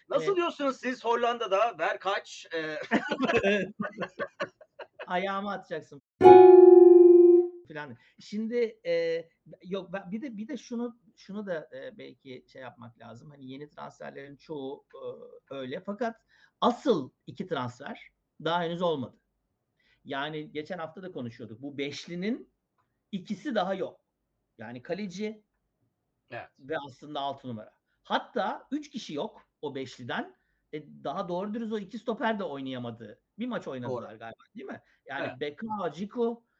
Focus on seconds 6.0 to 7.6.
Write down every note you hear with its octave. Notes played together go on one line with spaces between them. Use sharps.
F4 F#4 C#5 F#5 G#5